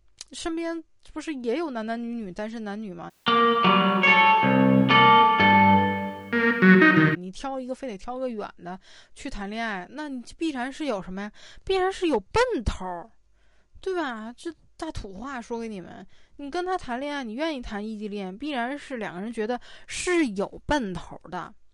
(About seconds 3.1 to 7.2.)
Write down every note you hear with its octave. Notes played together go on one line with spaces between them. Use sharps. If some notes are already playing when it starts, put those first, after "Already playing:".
A#3
F#3 G3
A4 C#5
C2
A#3 A4
G2 A4
A#3
F#3
D#4
D#3